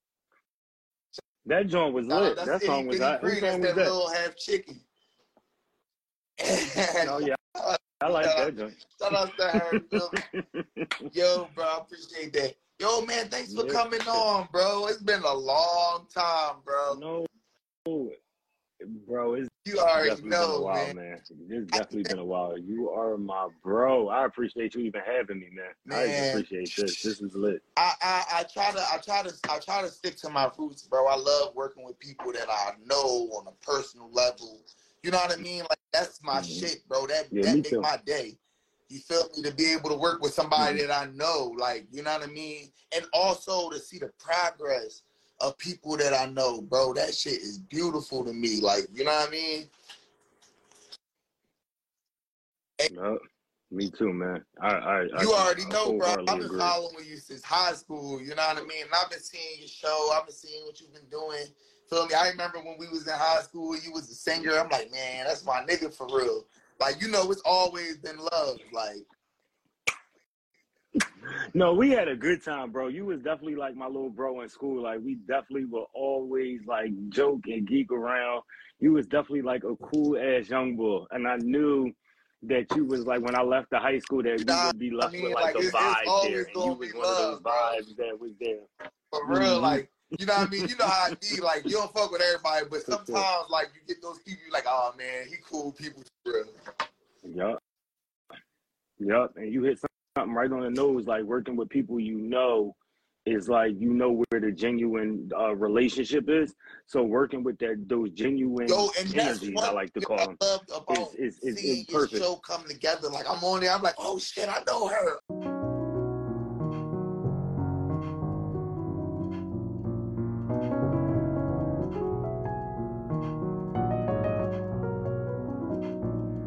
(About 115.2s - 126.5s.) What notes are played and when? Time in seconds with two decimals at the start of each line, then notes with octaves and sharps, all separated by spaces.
115.29 F#3 D#4
115.46 C#4
115.62 B1 D#4
115.79 E4
115.94 B1 F#4
116.27 A#2
116.60 D#3
116.93 F#3
117.24 F#1
117.57 F#2
117.90 D#3
118.22 G#1
118.54 G#1 F#4
118.76 E4
118.87 F#2
118.98 D#4
119.20 F#3 E4
119.52 A#1
119.84 A#1
120.17 A#2
120.49 B2 D#4
120.71 C#4
120.82 F#1
120.92 E4
121.09 E4
121.14 F#1 D#4
121.36 C#4
121.48 E2
121.59 D#4
121.79 F#3 E4
121.95 G#4
122.01 F#4
122.12 B1
122.24 E5
122.44 B1 G#5
122.77 A#2
123.10 D#3
123.42 F#3
123.75 A#1 F#5
123.91 D#5
124.08 G#2 C#5
124.24 D#5
124.39 F#3 C#5
124.72 B1
124.83 A#4
125.05 B1 C#5
125.27 B4
125.38 B2
125.48 C#4
125.61 E4
125.69 F#3 D#4
126.02 A#1
126.13 D#4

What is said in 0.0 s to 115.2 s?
That, joint was lit. that's That song was hot. Whose song was that that? little half chicken. Oh yeah, I like that joint. Shout out to her. Yo, bro, I appreciate that. Yo, man, thanks for Yeah. coming on, bro. It's been a long time, bro. No, bro, it's You already definitely been a know, while, man. man. It's definitely been a while. You are my bro. I appreciate you even having me, man. I appreciate this. This is lit. I, I, I try to I try to I try to stick to my roots, bro. I love working with people that I know on a personal level. You know what I mean? Like that's my Mhm. shit, bro. That Yeah, that make too. my day. You feel me? To be able to work with somebody Mhm. that I know, like you know what I mean, and also to see the progress of people that I know, bro. That shit is beautiful to me. Like you know what I mean? No, me too, man. I, I, I You already I know, bro. I've been agree. following you since high school. You know what I mean? And I've been seeing your show. I've been seeing what you've been doing. Feel me? I remember when we was in high school, you was a singer. I'm like, man, that's my nigga for real. Like, you know, it's always been love. Like, No, we had a good time, bro. You was definitely like my little bro in school. Like we definitely were always like joke and geek around. You was definitely like a cool ass young boy, and I knew that you was like when I left the high school that we would be left I mean, with like, like, a vibe there, and you was one of those love, bro. vibes that was there. for real, Mhm. like, you know what I mean? You know how I be. Like, you don't fuck with everybody, but sometimes, like, you get those people, you like, oh, man, he cool people for real. Yup. Yup. And you hit something right on the nose, like working with people you know is like you know where the genuine uh, relationship is. So working with that those genuine Yo, and energies, I like to call them, is is is, is perfect. show come together. Like I'm on there, I'm like, oh shit, I know her.